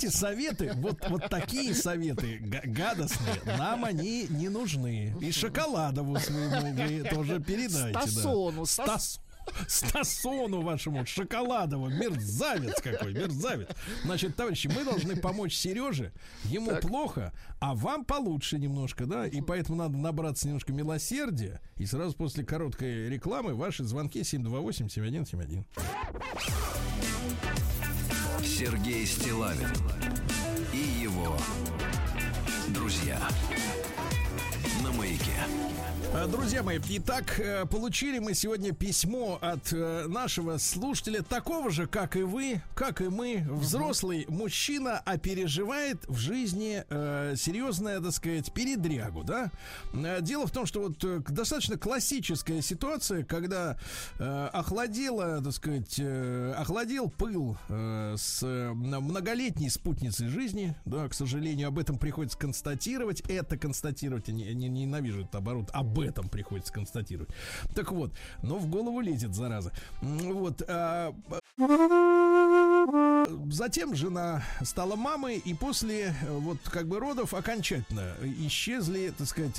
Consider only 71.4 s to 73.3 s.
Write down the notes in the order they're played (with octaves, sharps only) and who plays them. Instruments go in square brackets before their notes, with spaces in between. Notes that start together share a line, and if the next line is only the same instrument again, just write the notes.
[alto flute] C4
D4
E4
F4
C4
D4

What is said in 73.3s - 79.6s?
затем жена стала мамой, и после э, вот как бы родов окончательно исчезли, так сказать,